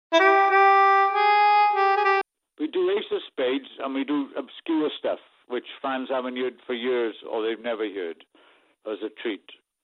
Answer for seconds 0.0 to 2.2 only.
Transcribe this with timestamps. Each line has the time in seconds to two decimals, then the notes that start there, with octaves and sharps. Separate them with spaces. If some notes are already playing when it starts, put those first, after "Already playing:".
0.13 E4
0.19 G4
0.51 G4
1.12 G#4
1.73 G4
1.96 G#4
2.04 G4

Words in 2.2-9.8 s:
we do Ace of Spades and we do obscure stuff which fans haven't heard for years or they've never heard as a treat.